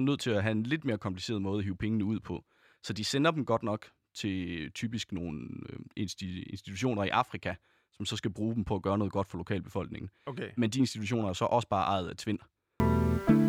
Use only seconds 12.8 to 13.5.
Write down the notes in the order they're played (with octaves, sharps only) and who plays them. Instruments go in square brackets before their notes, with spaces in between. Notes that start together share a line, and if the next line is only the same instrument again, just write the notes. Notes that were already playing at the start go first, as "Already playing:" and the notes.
Already playing: [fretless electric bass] E2 B2 A3 [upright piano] G3
[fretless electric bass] D3 A3 D4 [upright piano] E4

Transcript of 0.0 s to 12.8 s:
nødt til at have en lidt mere kompliceret måde at hive pengene ud på. Så de sender dem godt nok til typisk nogle øh, insti- institutioner i Afrika, som så skal bruge dem på at gøre noget godt for lokalbefolkningen. Okay. Men de institutioner er så også bare ejet af Tvind.